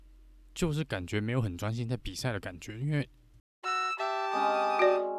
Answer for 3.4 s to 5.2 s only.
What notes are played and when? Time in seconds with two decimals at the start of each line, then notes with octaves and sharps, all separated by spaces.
3.64 F#4 E6
3.99 G4 E5 A5
4.33 G#3 C4 C#4 D#6
4.79 F#4 D5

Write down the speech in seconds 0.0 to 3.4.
就是感觉没有很专心在比赛的感觉，因为。